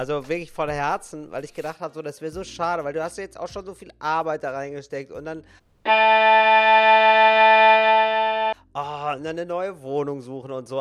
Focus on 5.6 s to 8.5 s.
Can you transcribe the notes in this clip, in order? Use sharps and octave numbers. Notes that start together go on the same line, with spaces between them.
A3 A5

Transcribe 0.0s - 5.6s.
Also wirklich von Herzen, weil ich gedacht habe, so, das wäre so schade, weil du hast ja jetzt auch schon so viel Arbeit da reingesteckt und dann,